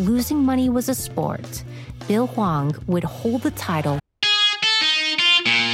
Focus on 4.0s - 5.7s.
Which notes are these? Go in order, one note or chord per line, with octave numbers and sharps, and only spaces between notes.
G#4
A4
D#4
F4
A#2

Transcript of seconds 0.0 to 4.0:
losing money was a sport, Bill Hwang would hold the title